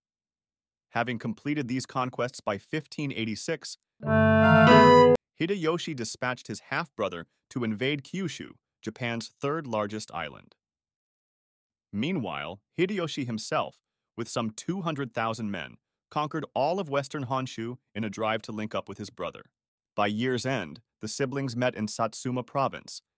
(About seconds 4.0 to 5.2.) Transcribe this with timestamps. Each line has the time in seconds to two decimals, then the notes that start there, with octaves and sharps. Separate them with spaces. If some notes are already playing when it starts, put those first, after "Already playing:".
4.03 G2 D3 A3
4.42 D#3 E3 F5 A#5
4.67 B3 G#4 B5 D#6